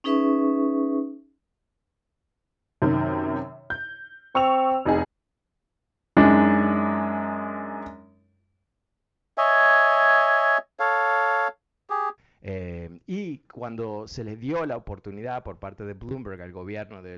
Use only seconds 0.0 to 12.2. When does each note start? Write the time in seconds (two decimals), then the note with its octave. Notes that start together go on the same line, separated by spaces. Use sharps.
0.04 C#4 D#4 G#4 B4 E5 C#6
2.82 F#2 C3 D#3
3.70 G6
4.35 C4 C#6 E6 F7
4.85 F1 D#4 G#4
6.17 F#2 G#3 D4 D#4
9.38 C#5 D#5 E5 G#5
10.80 A4 C#5 F5
11.90 G4 G#4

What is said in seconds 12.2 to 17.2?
Eh, y cuando se les dio la oportunidad por parte de Bloomberg al gobierno de